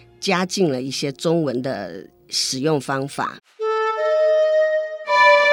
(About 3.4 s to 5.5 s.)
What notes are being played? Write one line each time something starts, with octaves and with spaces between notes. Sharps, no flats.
A4
D#5
D5 B5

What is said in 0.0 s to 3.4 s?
加进了一些中文的使用方法。